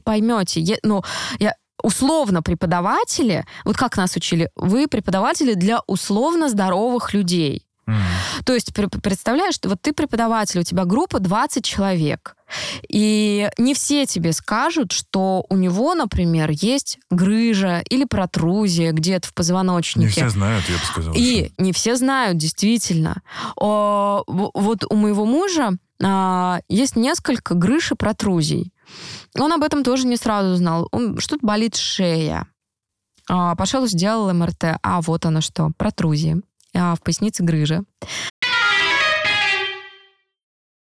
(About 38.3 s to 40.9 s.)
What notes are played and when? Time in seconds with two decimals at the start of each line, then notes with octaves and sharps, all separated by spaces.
38.43 B4
38.52 A#4
38.62 G#4
38.71 G4
38.80 E4
38.90 C#5
39.00 D#5
39.25 G#4
39.41 G4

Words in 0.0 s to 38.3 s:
поймете. Ну, я условно преподаватели, вот как нас учили, вы преподаватели для условно здоровых людей. Mm. То есть представляешь, вот ты преподаватель, у тебя группа 20 человек, и не все тебе скажут, что у него, например, есть грыжа или протрузия где-то в позвоночнике. Не все знают, я бы сказала. И что. не все знают, действительно. О, вот у моего мужа а, есть несколько грыж и протрузий. Он об этом тоже не сразу знал. Он, что-то болит шея. А, пошел, сделал МРТ. А, вот оно что, протрузии. А, в пояснице грыжа.